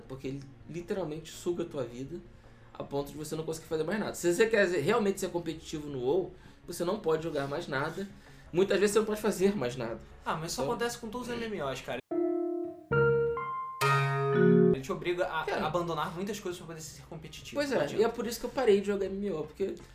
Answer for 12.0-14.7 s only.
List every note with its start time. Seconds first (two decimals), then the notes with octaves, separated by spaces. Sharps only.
12.11 D#4 F4 E5
12.91 C#2 A#4 F6
13.37 C6
13.81 C#3 A#5
14.33 F3 A#3 F#4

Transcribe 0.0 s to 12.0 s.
Porque ele literalmente suga a tua vida a ponto de você não conseguir fazer mais nada. Se você quer realmente ser competitivo no WoW, você não pode jogar mais nada. Muitas vezes você não pode fazer mais nada. Ah, mas isso Então- acontece com todos os MMOs, cara.